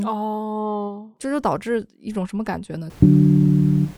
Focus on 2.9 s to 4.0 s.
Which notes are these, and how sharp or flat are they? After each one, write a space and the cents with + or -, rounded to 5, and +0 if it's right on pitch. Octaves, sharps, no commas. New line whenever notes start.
D3 +0 F#3 +0 D4 +0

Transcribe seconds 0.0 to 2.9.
哦这就导致一种什么感觉呢？